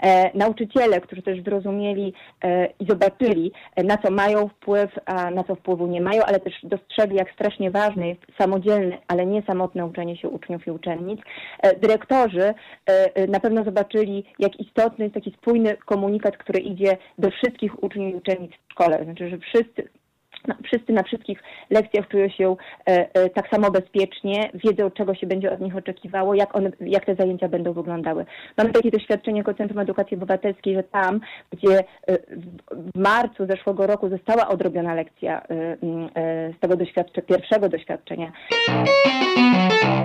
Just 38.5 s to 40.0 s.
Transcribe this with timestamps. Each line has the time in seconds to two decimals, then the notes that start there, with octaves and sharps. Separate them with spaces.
38.52 A#4
38.68 B1
38.87 C#5
39.06 C4
39.21 F#4
39.36 B3
39.53 F#3
39.70 A4
39.82 C2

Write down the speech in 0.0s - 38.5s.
Nauczyciele, którzy też zrozumieli i zobaczyli, na co mają wpływ, a na co wpływu nie mają, ale też dostrzegli, jak strasznie ważne jest samodzielne, ale nie samotne uczenie się uczniów i uczennic. Dyrektorzy na pewno zobaczyli, jak istotny jest taki spójny komunikat, który idzie do wszystkich uczniów i uczennic w szkole. Znaczy, że wszyscy, no, wszyscy na wszystkich lekcjach czują się e, e, tak samo bezpiecznie, wiedzą, czego się będzie od nich oczekiwało, jak, one, jak te zajęcia będą wyglądały. Mamy takie doświadczenie jako Centrum Edukacji Obywatelskiej, że tam, gdzie e, w marcu zeszłego roku została odrobiona lekcja e, e, z tego doświadczenia, pierwszego doświadczenia